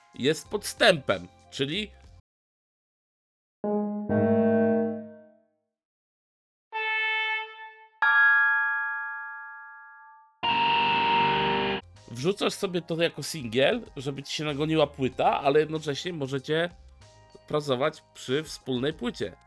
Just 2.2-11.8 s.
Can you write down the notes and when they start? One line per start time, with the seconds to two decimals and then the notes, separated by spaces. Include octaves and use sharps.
3.64 G#3
4.09 G#2 D#3 A3
6.75 A4
8.02 A5 D6 F6 G#6
10.44 G3 A#4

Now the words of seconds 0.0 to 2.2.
jest podstępem, czyli